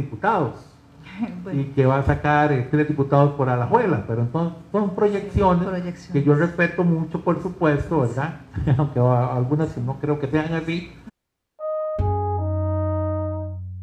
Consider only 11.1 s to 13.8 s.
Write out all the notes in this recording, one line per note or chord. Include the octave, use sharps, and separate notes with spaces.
D#5
F#2 G#4
D#4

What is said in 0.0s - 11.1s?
diputados y que va a sacar eh, tres diputados por Alajuela, pero entonces son proyecciones, que yo respeto mucho, por supuesto, ¿verdad? Aunque algunas no creo que sean así,